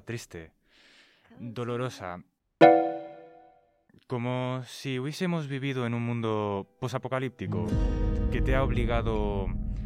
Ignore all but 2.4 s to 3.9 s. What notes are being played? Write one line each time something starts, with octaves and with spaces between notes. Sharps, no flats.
E4 B4 D5 F5 F#5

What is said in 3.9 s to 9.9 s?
como si hubiésemos vivido en un mundo posapocalíptico que te ha obligado